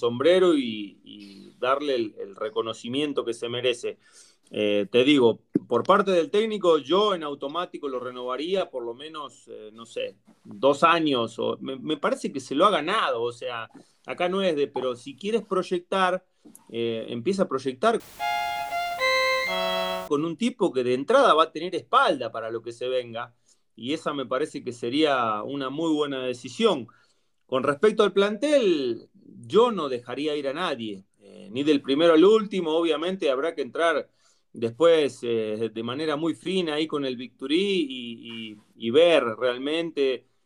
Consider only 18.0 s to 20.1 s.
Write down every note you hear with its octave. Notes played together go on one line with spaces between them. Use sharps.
F5 G#5
F5
C5 B6 C7
F#3 E5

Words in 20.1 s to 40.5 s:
con un tipo que de entrada va a tener espalda para lo que se venga. Y esa me parece que sería una muy buena decisión. Con respecto al plantel, yo no dejaría ir a nadie, ni del primero al último. Obviamente habrá que entrar después eh, de manera muy fina ahí con el Victory y, ver realmente